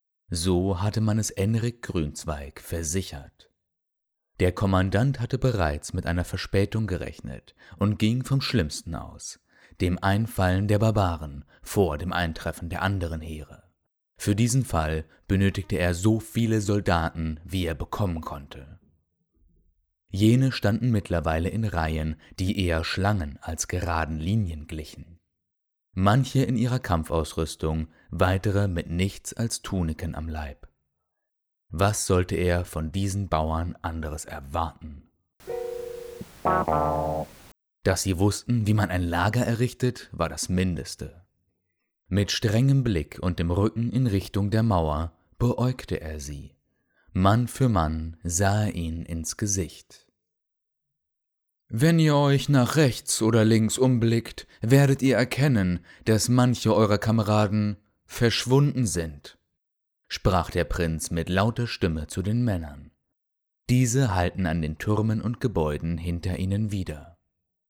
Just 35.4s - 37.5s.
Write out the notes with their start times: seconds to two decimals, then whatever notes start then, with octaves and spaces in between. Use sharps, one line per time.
35.47 F#4 A#4 B4
36.45 D#2 F#3 E4 F#4 B4
36.68 D#2 D3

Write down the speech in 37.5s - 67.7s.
Dass sie wussten, wie man ein Lager errichtet, war das Mindeste. Mit strengem Blick und dem Rücken in Richtung der Mauer beäugte er sie. Mann für Mann sah er ihn ins Gesicht. Wenn ihr euch nach rechts oder links umblickt, werdet ihr erkennen, dass manche eurer Kameraden verschwunden sind, sprach der Prinz mit lauter Stimme zu den Männern. Diese halten an den Türmen und Gebäuden hinter ihnen wieder.